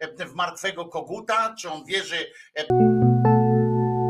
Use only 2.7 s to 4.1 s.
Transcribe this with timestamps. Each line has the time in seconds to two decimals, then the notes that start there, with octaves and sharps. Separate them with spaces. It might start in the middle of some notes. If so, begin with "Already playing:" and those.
Already playing: B2 F#4 F#5
2.80 A3
3.02 B2
3.25 A3 A4 A5